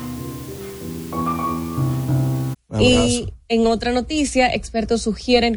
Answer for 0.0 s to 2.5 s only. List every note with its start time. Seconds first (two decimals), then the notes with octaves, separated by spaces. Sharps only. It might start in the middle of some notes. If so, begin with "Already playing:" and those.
Already playing: D#2 B2 C6
0.17 C#2
0.48 G3
0.81 E2
1.13 E2 C#6
1.26 D6
1.39 C#6
1.45 E2
1.77 C2
2.08 C2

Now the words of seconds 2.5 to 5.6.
un. Y en otra noticia, expertos sugieren